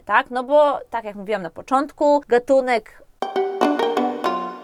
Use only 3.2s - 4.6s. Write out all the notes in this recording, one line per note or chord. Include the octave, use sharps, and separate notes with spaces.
G5
G4 F#5
D4 E4 F#4
A#4 G5
D3 B3
F#3 F4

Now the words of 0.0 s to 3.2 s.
tak? No bo tak jak mówiłam na początku, gatunek